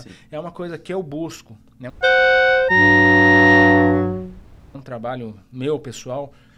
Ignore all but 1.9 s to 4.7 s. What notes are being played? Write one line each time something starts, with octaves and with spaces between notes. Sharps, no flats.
C5 F#5
G2 F#3 A#5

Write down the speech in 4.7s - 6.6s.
um trabalho meu pessoal,